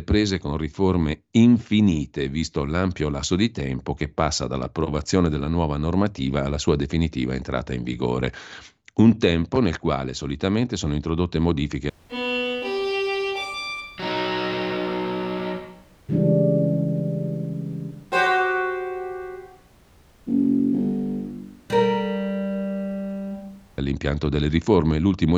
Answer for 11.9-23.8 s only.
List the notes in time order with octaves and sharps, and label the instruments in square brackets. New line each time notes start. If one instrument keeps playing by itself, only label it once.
[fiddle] B3
G4
D6
[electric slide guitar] F#3 D#4
[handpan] C#3 E3 G3 G#3 D4
[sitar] F#4 G4 C5
[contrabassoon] F#1
G1
[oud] G3 A#4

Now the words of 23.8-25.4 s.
all'impianto delle riforme. L'ultimo